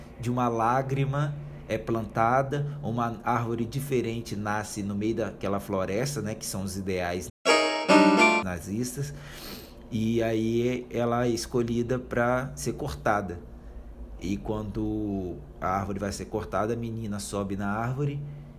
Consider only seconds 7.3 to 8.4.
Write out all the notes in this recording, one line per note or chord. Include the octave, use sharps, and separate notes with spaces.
D#4 G#4 A#4 C#5 E5
F#3 G3 D4 D#4
A3 F4 D6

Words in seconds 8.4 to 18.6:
nazistas, e aí ela é escolhida para ser cortada. E quando a árvore vai ser cortada, a menina sobe na árvore